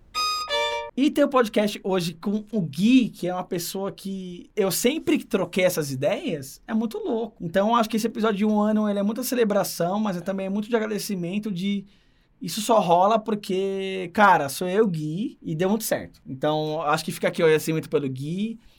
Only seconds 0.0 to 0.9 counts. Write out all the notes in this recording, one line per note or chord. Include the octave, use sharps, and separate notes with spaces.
D#6
A#4 D5